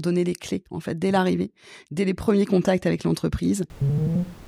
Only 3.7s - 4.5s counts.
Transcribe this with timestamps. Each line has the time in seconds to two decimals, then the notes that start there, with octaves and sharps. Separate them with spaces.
3.81 C#3
3.89 D3
3.98 D#3
4.06 E3
4.15 F3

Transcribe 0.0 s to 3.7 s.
donner les clés, en fait, dès l'arrivée, dès les premiers contacts avec l'entreprise,